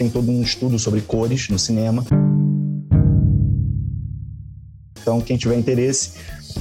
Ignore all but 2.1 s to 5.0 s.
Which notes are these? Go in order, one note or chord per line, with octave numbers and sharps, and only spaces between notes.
D3 G3
G#1 C#2 F#2 D#3